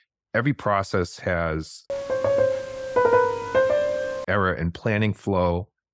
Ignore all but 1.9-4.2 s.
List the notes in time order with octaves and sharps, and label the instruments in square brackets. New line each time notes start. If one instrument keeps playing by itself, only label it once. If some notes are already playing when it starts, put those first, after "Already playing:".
Already playing: [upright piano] C#5
C5
C#5
C5
B4
A#4
B4
C5
D5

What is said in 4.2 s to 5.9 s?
error and planning flow,